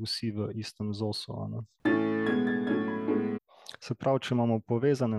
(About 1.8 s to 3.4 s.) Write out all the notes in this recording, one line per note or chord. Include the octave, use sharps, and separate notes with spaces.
A2 E3 A3 C#4 A6
B2 G#3 B3 G#6
A6
A2 F#3 A3 C#4 G#6
B5
A2 G#3 B3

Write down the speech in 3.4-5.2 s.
Se pravi, če imamo povezane